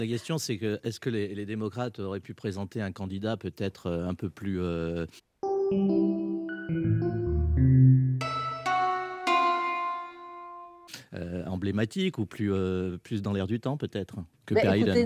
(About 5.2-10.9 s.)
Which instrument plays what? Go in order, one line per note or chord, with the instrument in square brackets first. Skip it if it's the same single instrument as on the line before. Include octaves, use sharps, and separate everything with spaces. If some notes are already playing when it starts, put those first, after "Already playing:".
[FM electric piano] G4
G3
E4
F#6
E3
A2
F4
D#2
C3
[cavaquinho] E5
F#4
F4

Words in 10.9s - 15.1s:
emblématique ou plus, plus dans l'air du temps, peut-être que ben, Écoutez,